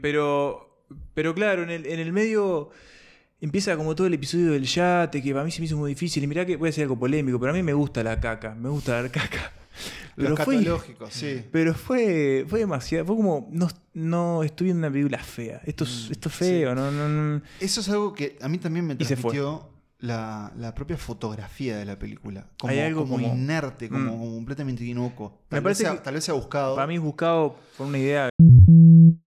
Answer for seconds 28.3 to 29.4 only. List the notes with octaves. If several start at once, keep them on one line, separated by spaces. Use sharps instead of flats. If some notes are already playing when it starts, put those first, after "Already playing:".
E3
B2
F#2
E3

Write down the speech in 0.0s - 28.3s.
pero, pero claro, en el, en el medio empieza como todo el episodio del yate, que para mí se me hizo muy difícil. Y mirá que voy a decir algo polémico, pero a mí me gusta la caca, me gusta dar caca. Pero fue, sí. pero fue, fue demasiado. Fue como, no, no estoy en una película fea. Esto es, esto es feo, no, no, no. Eso es algo que a mí también me transmitió la, la propia fotografía de la película. Como, Hay algo como, como- inerte, como, Mm. como completamente inocuo. Me vez parece sea, que- tal vez sea buscado. Para mí es buscado por una idea,